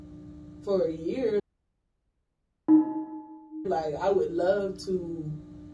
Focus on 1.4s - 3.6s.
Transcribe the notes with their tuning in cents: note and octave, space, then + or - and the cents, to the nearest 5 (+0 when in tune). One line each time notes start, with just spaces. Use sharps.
D#4 +5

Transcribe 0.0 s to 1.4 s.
for a year.